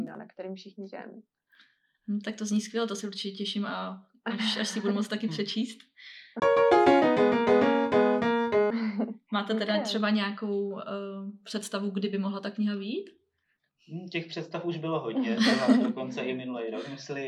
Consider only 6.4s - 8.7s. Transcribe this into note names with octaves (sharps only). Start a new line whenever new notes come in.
A#4 C#5
A#4 C#5
F4 G#4
C#4 F4
B3 D#4
G#3 B3
A#3
G#3 B3
A#3 C#4
G#3 B3
A#3
G#3